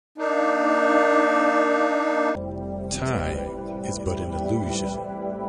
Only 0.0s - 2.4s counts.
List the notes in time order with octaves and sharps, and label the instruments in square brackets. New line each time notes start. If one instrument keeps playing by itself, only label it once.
[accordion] A#3 D4 D#4